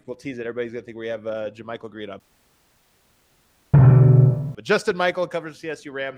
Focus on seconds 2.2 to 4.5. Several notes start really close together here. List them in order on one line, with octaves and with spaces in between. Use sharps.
D3 B2 B3 E3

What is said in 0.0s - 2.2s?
We'll tease it. Everybody's going to think we have uh, JaMychal Green on.